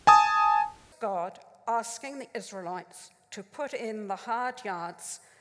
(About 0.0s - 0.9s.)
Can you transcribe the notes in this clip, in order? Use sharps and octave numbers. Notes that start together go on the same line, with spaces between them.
G#5 A5 D#6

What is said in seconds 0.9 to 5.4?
God asking the Israelites to put in the hard yards,